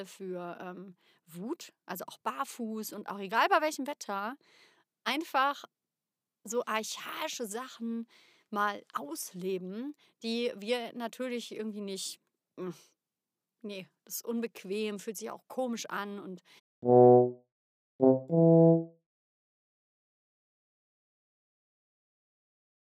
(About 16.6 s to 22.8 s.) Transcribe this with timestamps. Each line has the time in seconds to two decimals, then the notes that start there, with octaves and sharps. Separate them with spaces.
16.85 B2
18.01 C3
18.30 E3